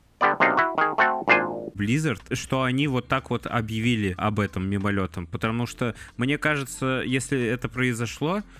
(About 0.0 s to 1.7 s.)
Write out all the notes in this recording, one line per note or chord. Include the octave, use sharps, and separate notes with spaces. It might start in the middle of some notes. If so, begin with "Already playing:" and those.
D3 G3 B3 D5
B1 C3 A#3 D4 D#4 F5
E4 F#4
D#3 G#4
A3 C4 F#4 A4
G#1 A#2 D4 C5 G#5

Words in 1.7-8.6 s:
Blizzard, что они вот так вот объявили об этом мимолетом. Потому что, мне кажется, если это произошло,